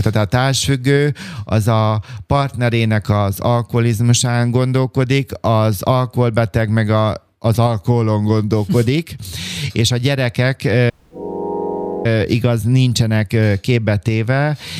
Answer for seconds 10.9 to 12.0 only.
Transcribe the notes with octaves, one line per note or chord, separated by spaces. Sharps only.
F#2 E3 G#3 B3 A#4